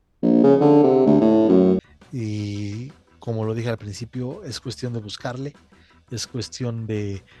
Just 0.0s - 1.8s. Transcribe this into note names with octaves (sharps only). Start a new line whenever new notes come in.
A#1
C#3
D3
C3
D2
A2
F#2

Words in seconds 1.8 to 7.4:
Y como lo dije al principio, es cuestión de buscarle es cuestión de,